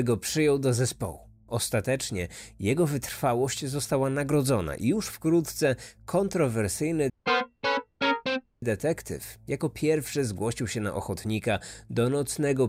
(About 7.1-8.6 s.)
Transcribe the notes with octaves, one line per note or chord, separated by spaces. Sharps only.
B3 A#4 C5
C#4 A4 B4
C#4 G#4 A#4
C4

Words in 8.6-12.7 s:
detektyw jako pierwszy zgłosił się na ochotnika do nocnego